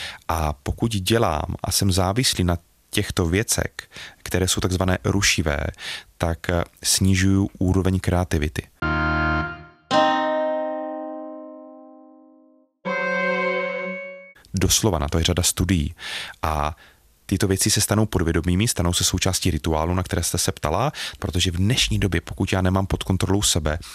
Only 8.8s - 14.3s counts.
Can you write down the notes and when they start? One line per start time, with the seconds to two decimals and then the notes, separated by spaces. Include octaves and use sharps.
8.82 D#2 F4
9.91 C4 D#4
12.86 F#3 C5 C#5